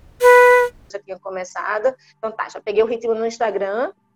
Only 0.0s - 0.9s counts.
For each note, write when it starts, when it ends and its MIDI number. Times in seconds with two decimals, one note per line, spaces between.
0.22 0.63 71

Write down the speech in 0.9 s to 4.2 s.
já tinha começado. Então tá, já peguei o ritmo no Instagram,